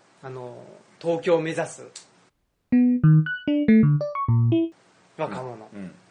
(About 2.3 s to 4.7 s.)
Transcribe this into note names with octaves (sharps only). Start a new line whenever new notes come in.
B3
D#3
F#6
D4
A3
D3
D5
C#6
A#2
E4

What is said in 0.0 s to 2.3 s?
あの東京を目指す